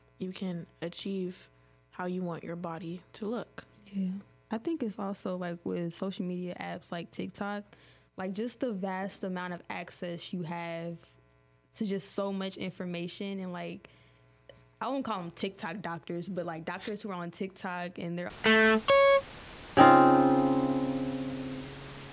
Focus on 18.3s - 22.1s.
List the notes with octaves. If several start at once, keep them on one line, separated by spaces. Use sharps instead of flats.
A3
C#5
C#3 C4 D#4 F4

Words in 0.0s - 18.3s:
you can achieve how you want your body to look. Yeah. I think it's also like with social media apps like TikTok, like just the vast amount of access you have to just so much information and like I won't call them TikTok doctors, but like doctors who are on TikTok and they're